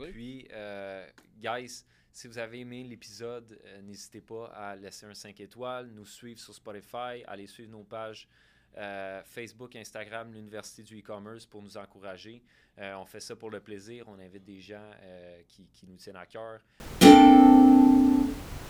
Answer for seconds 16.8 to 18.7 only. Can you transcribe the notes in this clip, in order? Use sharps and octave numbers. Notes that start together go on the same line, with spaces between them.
A#3 C4 D4 A4